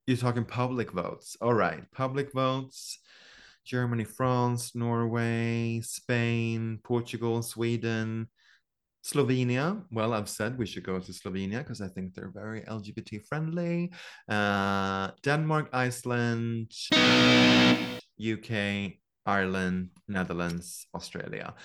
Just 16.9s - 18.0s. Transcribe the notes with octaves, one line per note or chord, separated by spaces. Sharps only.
B3 D#4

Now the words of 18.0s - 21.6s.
UK, Ireland, Netherlands, Australia.